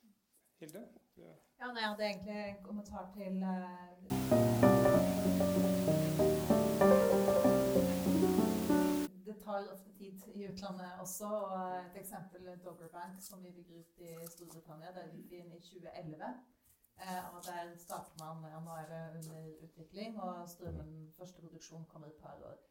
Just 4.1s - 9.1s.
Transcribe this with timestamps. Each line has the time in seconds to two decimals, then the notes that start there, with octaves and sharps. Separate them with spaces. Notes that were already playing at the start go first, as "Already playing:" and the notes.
Already playing: C2 G2
4.31 A#2 D#5
4.62 C2 D5
4.85 D5
4.94 F#2 D#5
5.17 D#5
5.25 F#2
5.40 D5
5.56 F#2
5.64 D5
5.87 D#3 D#5
6.19 D#2 D#5
6.50 A3 D5
6.81 G3 D5
6.91 C5
7.01 A#4
7.10 G3 C5
7.28 D5
7.36 C5
7.44 C2 D5
7.75 F#2 C5
8.06 F#2
8.14 D#4
8.22 F#4
8.38 A3
8.69 F#3 D4